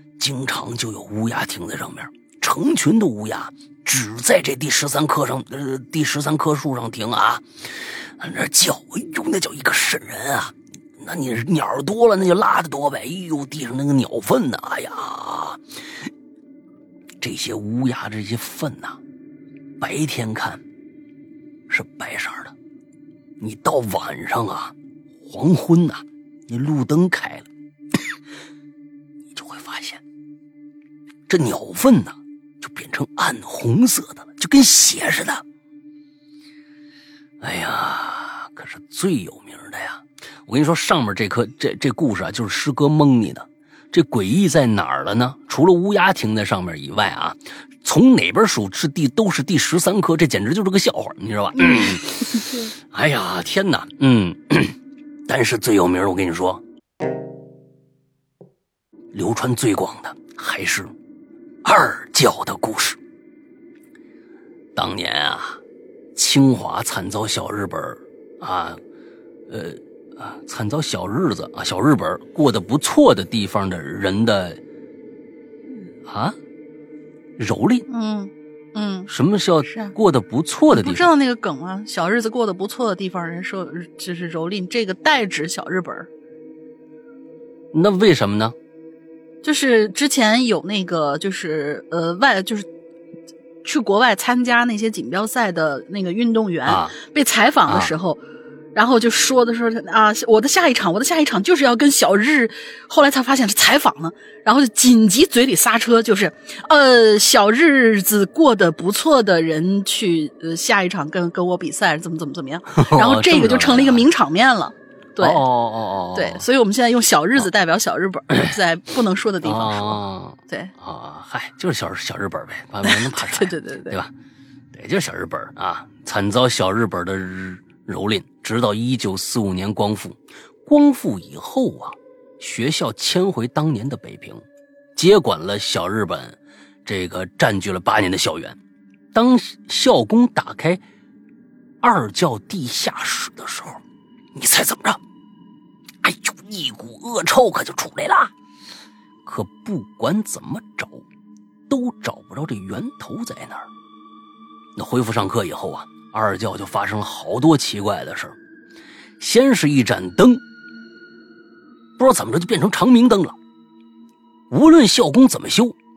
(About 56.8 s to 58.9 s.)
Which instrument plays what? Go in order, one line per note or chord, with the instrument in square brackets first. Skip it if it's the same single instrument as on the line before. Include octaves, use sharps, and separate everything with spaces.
[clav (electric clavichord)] C3 D#3 F#3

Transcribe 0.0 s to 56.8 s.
经常就有乌鸦停在上面，成群的乌鸦只在这第十三棵上，呃，第十三棵树上停啊，那叫，哎呦，那叫一个瘆人啊！那你鸟多了，那就拉的多呗。哎呦，地上那个鸟粪呐，哎呀，这些乌鸦这些粪呐，白天看是白色的，你到晚上啊，黄昏呐，你路灯开了，这鸟粪呢，就变成暗红色的了，就跟血似的。哎呀，可是最有名的呀！我跟你说，上面这颗这这故事啊，就是师哥蒙你的。这诡异在哪儿了呢？除了乌鸦停在上面以外啊，从哪边数是第都是第十三颗，这简直就是个笑话，你知道吧？哎呀，天哪！嗯，但是最有名，我跟你说，